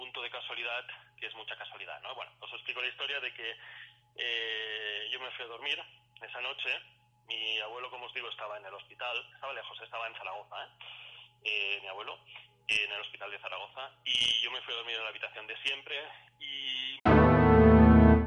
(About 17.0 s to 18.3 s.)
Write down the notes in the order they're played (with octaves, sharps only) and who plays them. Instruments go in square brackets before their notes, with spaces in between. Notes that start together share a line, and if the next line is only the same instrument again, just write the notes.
[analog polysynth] D#2 A2 A3 B3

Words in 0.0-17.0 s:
punto de casualidad que es mucha casualidad, ¿no? Bueno, os explico la historia de que eh, yo me fui a dormir esa noche. Mi abuelo, como os digo, estaba en el hospital, estaba lejos, estaba en Zaragoza, ¿eh? eh mi abuelo en el hospital de Zaragoza y yo me fui a dormir en la habitación de siempre y